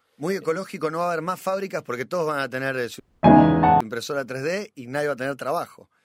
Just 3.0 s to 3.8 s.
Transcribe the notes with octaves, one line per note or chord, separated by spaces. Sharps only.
E2 C#3 G#3 B3 D#4 E5 G#5
F#5 A5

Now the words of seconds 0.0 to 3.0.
Muy ecológico, no va a haber más fábricas porque todos van a tener eh, su